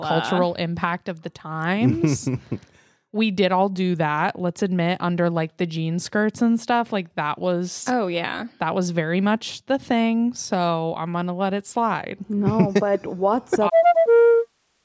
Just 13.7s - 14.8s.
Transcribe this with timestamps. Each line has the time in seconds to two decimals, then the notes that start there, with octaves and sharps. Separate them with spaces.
13.73 E5
13.84 F5
13.95 E5
14.07 A#4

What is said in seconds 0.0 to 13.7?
the cultural impact of the times. we did all do that. Let's admit, under like the jean skirts and stuff, like that was oh yeah. that was very much the thing. So I'm gonna let it slide. no, but what's up?